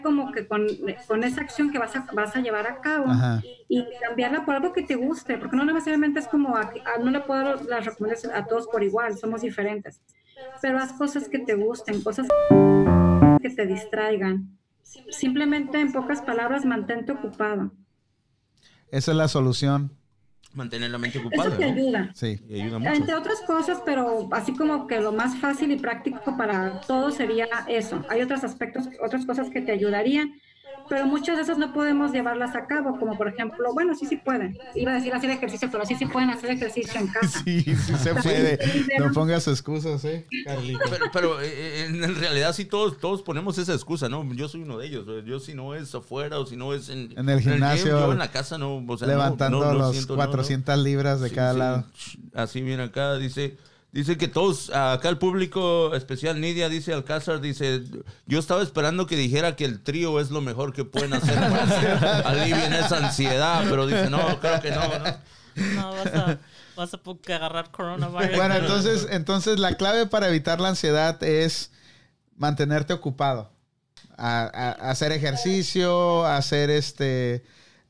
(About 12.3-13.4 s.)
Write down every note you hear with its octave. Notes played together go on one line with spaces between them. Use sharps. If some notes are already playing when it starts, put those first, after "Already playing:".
Already playing: D5
D3 G3
F2
D3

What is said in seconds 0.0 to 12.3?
como que con, esa acción que vas a, vas a llevar a cabo y cambiarla por algo que te guste, porque no necesariamente es como, no le puedo dar las recomendaciones a todos por igual, somos diferentes, pero haz cosas que te gusten, cosas